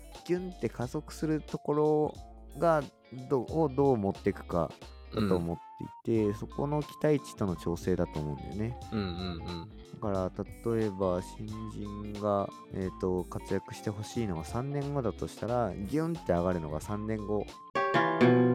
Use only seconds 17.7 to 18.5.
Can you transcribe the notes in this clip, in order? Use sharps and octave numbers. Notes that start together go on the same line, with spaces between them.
G4 C#5
E3 F4
B2 F3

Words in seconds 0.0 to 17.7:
ギュンって加速するところがどをどう持っていくかだと思っていて、そこの期待値との調整だと思うんだよね。うんうんだから 例えば新人が、えー、と活躍してほしいのが3年後だとしたらギュンって上がるのが3年後